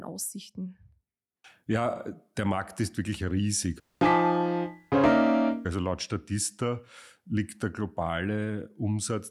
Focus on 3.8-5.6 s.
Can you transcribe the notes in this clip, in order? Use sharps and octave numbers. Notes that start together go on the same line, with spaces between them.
F3 D#4 G#5 A5 D6 B6
C#3 C#4 C5 C#5
A#3 C#4 D#4 A#4 D5 E5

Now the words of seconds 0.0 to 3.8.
Aussichten? Ja, der Markt ist wirklich riesig.